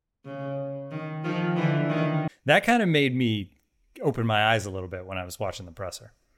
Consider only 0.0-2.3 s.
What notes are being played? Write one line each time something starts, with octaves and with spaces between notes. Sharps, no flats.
C#3
D#3
D#3 F3
D3 E3
D#3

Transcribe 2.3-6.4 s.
That kind of made me open my eyes a little bit when I was watching the presser.